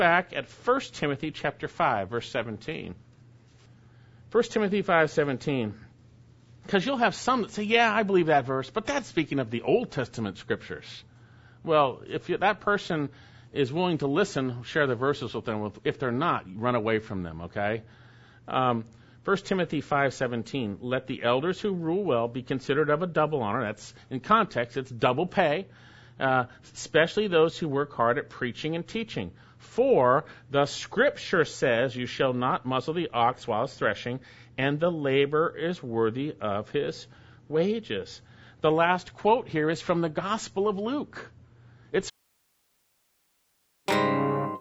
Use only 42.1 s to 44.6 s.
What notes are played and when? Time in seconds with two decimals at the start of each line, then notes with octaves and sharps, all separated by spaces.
43.88 G#2 C#3 G3 C5 A#5 B5